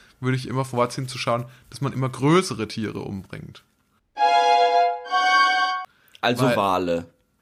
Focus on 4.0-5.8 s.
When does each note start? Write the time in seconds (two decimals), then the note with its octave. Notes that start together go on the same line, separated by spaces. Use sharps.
4.19 B4 F5 G#5
5.09 F#5 C#6 G6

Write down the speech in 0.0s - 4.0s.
würde ich immer vorziehen zu schauen, dass man immer größere Tiere umbringt.